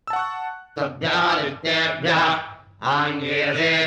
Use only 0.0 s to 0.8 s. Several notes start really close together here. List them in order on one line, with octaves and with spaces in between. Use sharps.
E6 A5 F#5 C#6 F#6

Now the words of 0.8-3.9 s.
सद्यादित्येभ्यः आङ्गीरसे